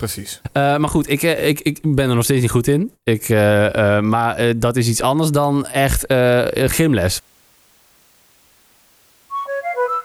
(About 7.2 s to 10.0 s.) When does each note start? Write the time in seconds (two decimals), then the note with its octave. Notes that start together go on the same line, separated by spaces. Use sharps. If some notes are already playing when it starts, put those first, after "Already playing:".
9.32 C#6
9.47 C#5
9.64 F5
9.75 B4
9.88 E6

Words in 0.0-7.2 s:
Precies. Eh, maar goed, ik, eh, ik, ik ben er nog steeds niet goed in. Ik, eh, eh, maar eh, dat is iets anders dan echt eh, gymles.